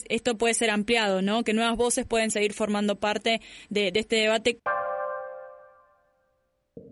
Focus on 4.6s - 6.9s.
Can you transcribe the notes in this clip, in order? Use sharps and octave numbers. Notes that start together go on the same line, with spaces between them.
C5 D5 F5 G5